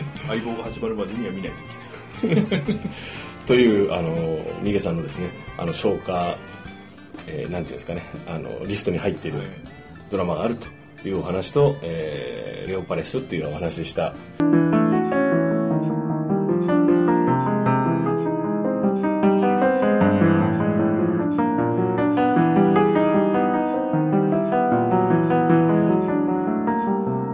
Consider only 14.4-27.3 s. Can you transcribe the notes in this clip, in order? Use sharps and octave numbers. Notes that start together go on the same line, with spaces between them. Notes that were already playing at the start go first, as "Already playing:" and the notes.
Already playing: E3 D4
E3
A3
F#4
C#4
E3
A3
D#3
A#3
D#3
G3
F3
D4
F3
A#3
C3
G#3
C3
E3
G#4
D#4
G#3
C4
G3
D#4
G3
B3
C4
G#3
G2
E3
A2
G#3
A2
F3
D4
A#3
A#2
F#3
D4
B3
E3
G3
G#4
D#4
G3
B3
D#4
C4
D#3
G3
E4
B3
A#2
F#3
E3
B3
E3
G#3
F#3
D4
F#3
A3
A#3
G3
C3